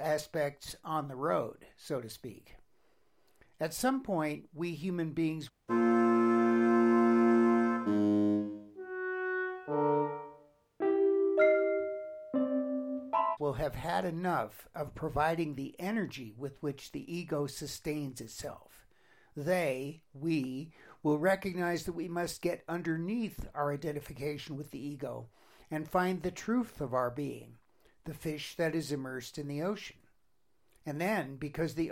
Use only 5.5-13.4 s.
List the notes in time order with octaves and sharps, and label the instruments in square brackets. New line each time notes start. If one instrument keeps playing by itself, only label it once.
[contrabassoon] A#2 [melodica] F4 A4 C5
[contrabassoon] G#2
[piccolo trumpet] F#4
[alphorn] D3 [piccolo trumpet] A#4
[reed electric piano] E4 G4
[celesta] D#5 F6 C7
[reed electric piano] C4 D5
[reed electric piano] E5 [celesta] A5 B5 C6